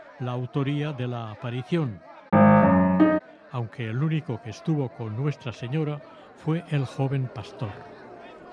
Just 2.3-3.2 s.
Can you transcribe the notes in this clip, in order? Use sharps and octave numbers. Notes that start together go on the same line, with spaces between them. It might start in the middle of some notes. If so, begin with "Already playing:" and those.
G#1
F#2
D#4